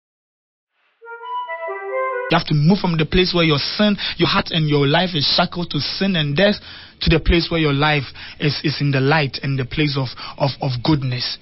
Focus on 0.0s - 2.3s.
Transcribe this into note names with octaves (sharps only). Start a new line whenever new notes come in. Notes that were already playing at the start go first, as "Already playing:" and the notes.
A#4
B5
E5
G4
C5
B4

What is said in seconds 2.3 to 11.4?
You have to move from the place where your sin, your heart, and your life is shackled to sin and death to the place where your life is, is in the light and the place of, of, of goodness.